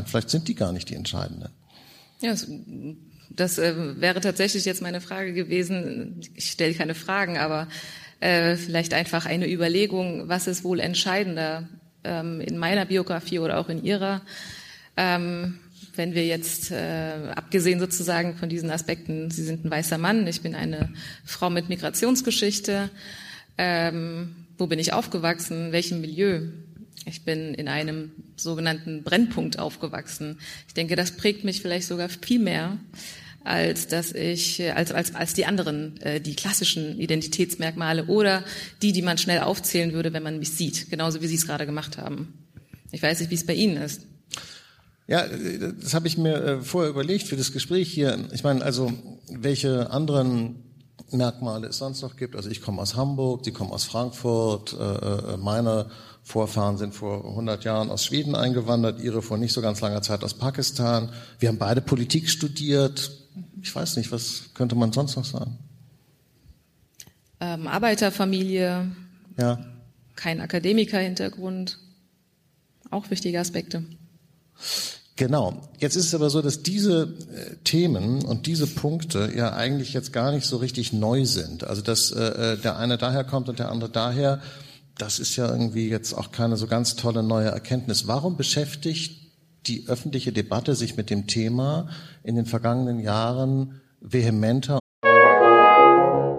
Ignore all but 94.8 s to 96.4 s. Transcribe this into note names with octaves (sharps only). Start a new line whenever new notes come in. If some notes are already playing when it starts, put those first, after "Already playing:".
A#2 C#5
G#3 B3
A#2 G#4
G#3 B3
C#2
C#3 F3
C#2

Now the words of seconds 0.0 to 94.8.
Vielleicht sind die gar nicht die entscheidenden. Ja, das äh, wäre tatsächlich jetzt meine Frage gewesen. Ich stelle keine Fragen, aber äh, vielleicht einfach eine Überlegung, was ist wohl entscheidender ähm, in meiner Biografie oder auch in Ihrer? Ähm, wenn wir jetzt, äh, abgesehen sozusagen von diesen Aspekten, Sie sind ein weißer Mann, ich bin eine Frau mit Migrationsgeschichte, ähm, wo bin ich aufgewachsen, welchem Milieu? Ich bin in einem sogenannten Brennpunkt aufgewachsen. Ich denke, das prägt mich vielleicht sogar viel mehr als dass ich als als als die anderen äh, die klassischen Identitätsmerkmale oder die die man schnell aufzählen würde wenn man mich sieht genauso wie Sie es gerade gemacht haben ich weiß nicht wie es bei Ihnen ist ja, das habe ich mir äh, vorher überlegt für das Gespräch hier. Ich meine, also welche anderen Merkmale es sonst noch gibt. Also ich komme aus Hamburg, Sie kommen aus Frankfurt, äh, äh meine Vorfahren sind vor 100 Jahren aus Schweden eingewandert, Ihre vor nicht so ganz langer Zeit aus Pakistan. Wir haben beide Politik studiert. Ich weiß nicht, was könnte man sonst noch sagen? Ähm, Arbeiterfamilie. Ja. Kein Akademiker-Hintergrund. Auch wichtige Aspekte. Genau. Jetzt ist es aber so, dass diese äh, Themen und diese Punkte ja eigentlich jetzt gar nicht so richtig neu sind. Also dass äh, äh, der eine daher kommt und der andere daher, das ist ja irgendwie jetzt auch keine so ganz tolle neue Erkenntnis. Warum beschäftigt die öffentliche Debatte sich mit dem Thema in den vergangenen Jahren vehementer